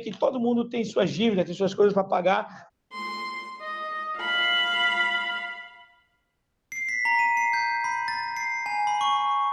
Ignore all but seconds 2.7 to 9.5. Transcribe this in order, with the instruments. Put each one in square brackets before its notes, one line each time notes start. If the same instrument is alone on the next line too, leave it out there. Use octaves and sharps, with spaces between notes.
[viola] C6
D#5
F5 B5
[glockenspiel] C7
B6
A#5
D#7
C7
G6
B5
A6
C7
G#5
B5
C#6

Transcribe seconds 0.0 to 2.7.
que todo mundo tem suas dívidas, tem suas coisas para pagar,